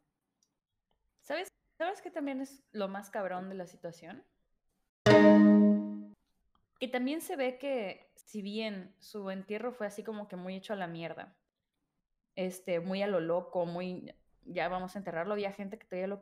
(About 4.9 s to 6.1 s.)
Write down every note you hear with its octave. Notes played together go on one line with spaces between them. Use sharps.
G#3 D#4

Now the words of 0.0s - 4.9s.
¿Sabes, ¿Sabes qué también es lo más cabrón de la situación?